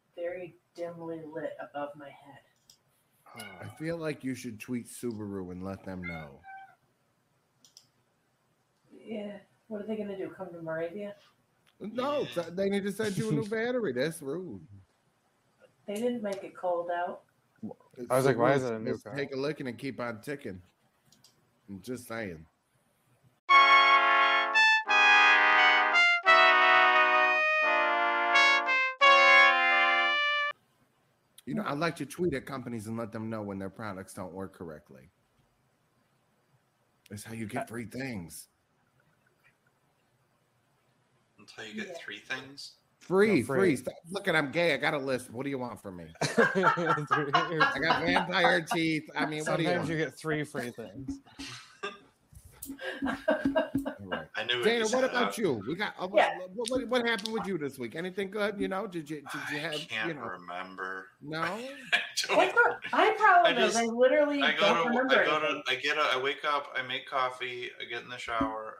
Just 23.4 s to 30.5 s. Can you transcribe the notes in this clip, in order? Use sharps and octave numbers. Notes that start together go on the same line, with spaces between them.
A3 C#4 F4 C#6
C#6
A5
G#3 B3 D#4 G4 G#5
F#5
F5
B3 D#4 F#4 E5
E5
D#5
A#3 D4 F4
C#5
C5
C4 F4 C#5
D5